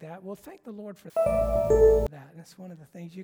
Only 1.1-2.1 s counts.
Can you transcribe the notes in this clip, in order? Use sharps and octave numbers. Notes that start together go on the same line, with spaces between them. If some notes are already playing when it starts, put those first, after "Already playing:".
E5
A1 D5
A1
A1
A1 A4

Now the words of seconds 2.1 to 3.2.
that. That's one of the things you